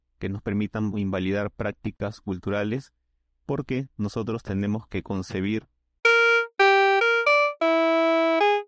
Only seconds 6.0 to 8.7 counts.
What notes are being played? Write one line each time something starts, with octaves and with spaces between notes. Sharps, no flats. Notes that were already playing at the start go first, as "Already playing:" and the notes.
A#4
G4
A#4
D5
E4
G#4